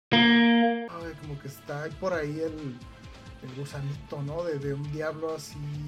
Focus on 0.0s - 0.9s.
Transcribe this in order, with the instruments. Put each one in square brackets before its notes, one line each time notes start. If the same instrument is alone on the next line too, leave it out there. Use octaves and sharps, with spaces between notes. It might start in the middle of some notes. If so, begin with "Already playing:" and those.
[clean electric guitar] A#3